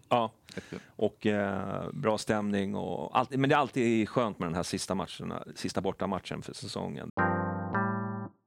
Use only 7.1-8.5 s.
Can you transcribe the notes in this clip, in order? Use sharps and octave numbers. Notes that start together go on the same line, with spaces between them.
G2 F3 C4 G4 A#4
A2 G3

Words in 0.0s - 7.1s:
Ja. jättekul. Och eh, bra stämning och allt. Men det är alltid skönt med den här sista matchen, sista bortamatchen för säsongen.